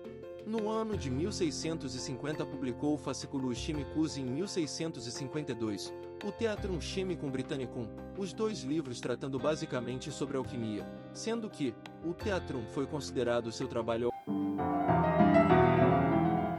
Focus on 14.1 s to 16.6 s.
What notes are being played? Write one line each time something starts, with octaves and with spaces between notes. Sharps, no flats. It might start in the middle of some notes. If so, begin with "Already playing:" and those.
Already playing: G5
G2 D3
F2 D3 F#5
F5
F#5
E2 C3 E3 F5
D#5
G2 E3 F5
E5
E2 B2 F#5
F5
F2 C#3 E3 E5
F5
G#2 E3 G5
F#5
F5
E3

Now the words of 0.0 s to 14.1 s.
No ano de 1650 publicou o Fasciculus Chemicus e em 1652, o Theatrum Chemicum Britannicum, os dois livros tratando basicamente sobre alquimia, sendo que, o Theatrum foi considerado seu trabalho